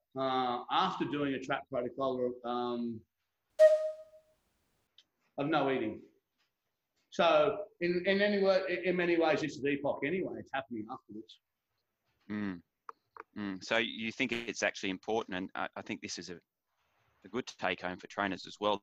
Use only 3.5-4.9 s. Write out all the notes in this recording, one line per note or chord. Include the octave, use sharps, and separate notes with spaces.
D#5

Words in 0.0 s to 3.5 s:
uh, after doing a trap protocol um,